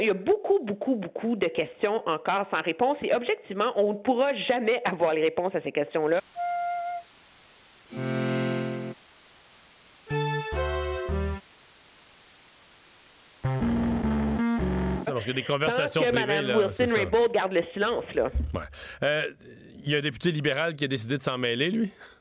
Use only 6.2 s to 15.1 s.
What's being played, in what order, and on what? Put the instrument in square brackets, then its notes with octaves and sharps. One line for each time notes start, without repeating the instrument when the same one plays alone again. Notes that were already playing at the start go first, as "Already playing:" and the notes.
[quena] F5
[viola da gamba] C3 F3 A3
[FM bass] D3 [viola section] A4 A5
[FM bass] D2 [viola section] F#4 C5 E5
[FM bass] D#2 [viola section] G3
[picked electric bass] C3
E1 B1 A#3
C#2 A3
A#3
C#2 F#3